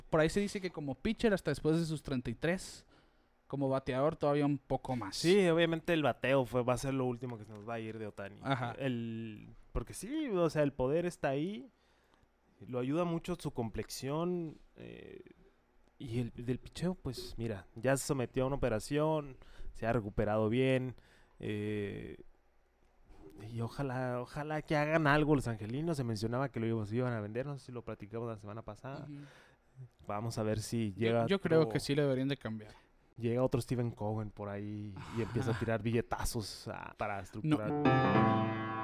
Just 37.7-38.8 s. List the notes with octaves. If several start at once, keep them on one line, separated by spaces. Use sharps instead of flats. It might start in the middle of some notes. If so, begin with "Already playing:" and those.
Already playing: D3
C3
G2
A2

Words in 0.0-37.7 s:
Por ahí se dice que como pitcher hasta después de sus 33. Como bateador todavía un poco más. Sí, obviamente el bateo fue, va a ser lo último que se nos va a ir de Otani. Ajá. El, porque sí, o sea, el poder está ahí. Lo ayuda mucho su complexión. eh, y el del picheo, pues mira, ya se sometió a una operación. Se ha recuperado bien. eh, y ojalá, ojalá que hagan algo los angelinos. Se mencionaba que lo iban- a vender. No sé si lo platicamos la semana pasada. Vamos a ver si Yo- llega. yo, creo otro- que sí le deberían de cambiar. Llega otro Steven Cohen por ahí y empieza a Ajá. tirar billetazos ah, para No, estructurar.